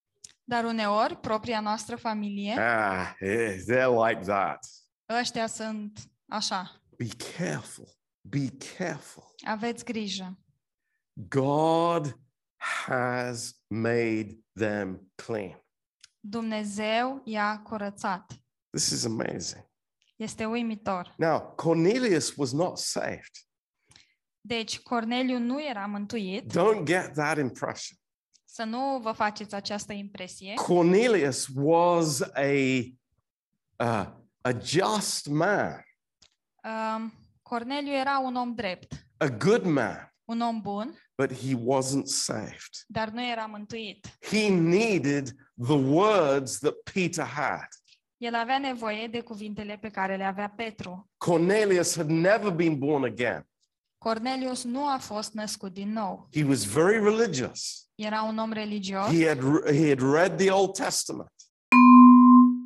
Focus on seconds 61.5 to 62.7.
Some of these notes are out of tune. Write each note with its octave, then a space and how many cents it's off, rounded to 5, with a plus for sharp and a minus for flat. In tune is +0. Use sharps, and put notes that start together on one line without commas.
B3 +0 C6 +0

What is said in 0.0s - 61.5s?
dar uneori propria noastră familie, ah, eh, they're like that. ăștia sunt așa. Be careful. Be careful. Aveți grijă. God has made them clean. Dumnezeu i-a curățat. This is amazing. Este uimitor. Now, Cornelius was not saved. Deci, Corneliu nu era mântuit. Don't get that impression. Să nu vă faceți această impresie. Cornelius was a, uh, a just man, Um, Corneliu era un om drept, a good man, un om bun, but he wasn't saved. dar nu era mântuit. He needed the words that Peter had. El avea nevoie de cuvintele pe care le avea Petru. Cornelius had never been born again. Cornelius nu a fost născut din nou. He was very religious. Era un om religios, He had, he had read the Old Testament,